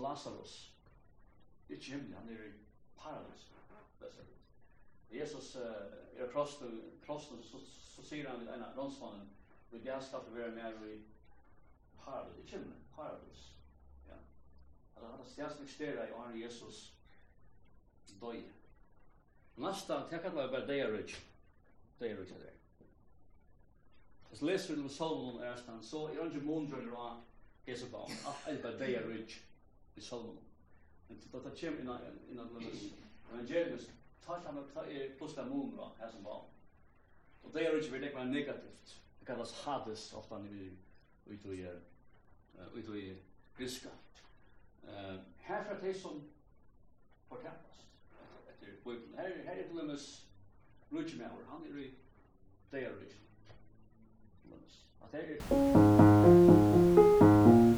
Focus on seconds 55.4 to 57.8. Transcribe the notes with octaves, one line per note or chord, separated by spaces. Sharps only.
C#4
G#2
G#2
F3
G#2
F3
G#4
G#2
A#2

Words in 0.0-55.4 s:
Lazarus, ikke himmelig, han er i paradis. Jesus uh, er kross krossen, krossen så, så sier han en av ena vi vil skal skaffe være mer i paradis, Ikke kjenne, paradis. Ja. Altså, han stjens som eksterer i Arne Jesus døy. Nasta, det kan være bare døy er rich. Døy er rich er det. Hvis leser du Salmon er stand, så er han ikke måndrønner av Jesu baum. Ah, det er bare døy er rich i Salmon. Men til at det kommer innan innan Lewis. Evangelius ta fram och ta er plus där mun va här som var. Og det är ikke väldigt mycket negativt. Det kallas hades ofta när vi ut och gör ut och gör griska. Eh här det som fortjentes etter Bibelen. Her, her er är Lewis Lutchmauer han er i det är ju. Att det är